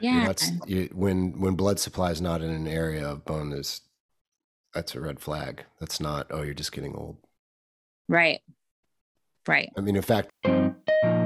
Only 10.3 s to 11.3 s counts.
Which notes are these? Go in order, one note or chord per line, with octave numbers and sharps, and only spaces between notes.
G2 F3 C4 D#4 C5
D#5
A#2 F3 A#3 D#4